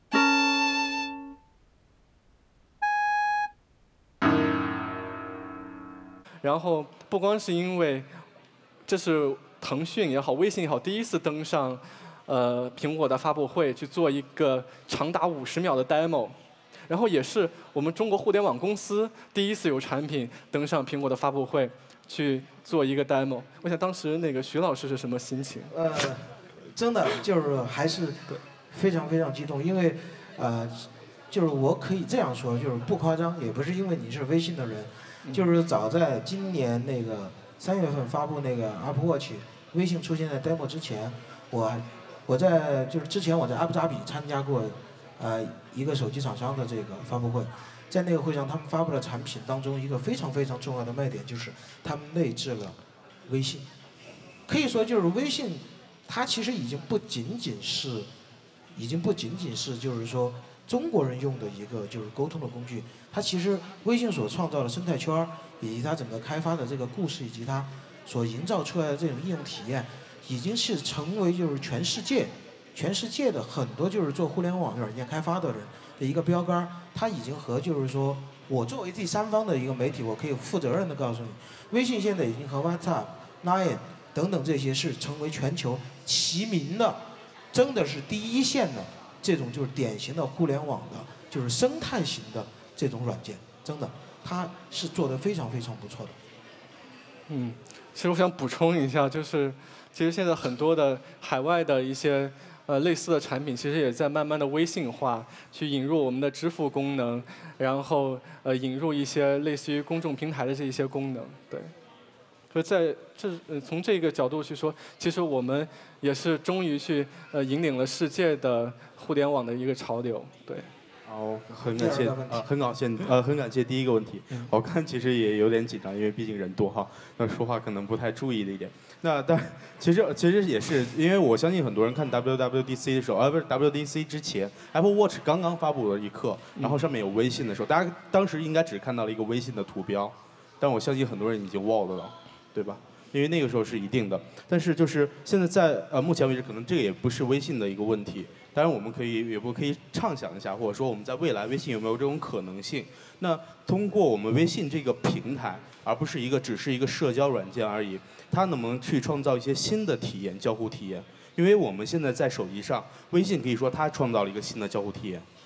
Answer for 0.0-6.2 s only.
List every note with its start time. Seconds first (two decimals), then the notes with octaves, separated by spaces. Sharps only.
0.13 C#4 A#4 A5
2.82 G#5
4.22 F#2 A2 D#3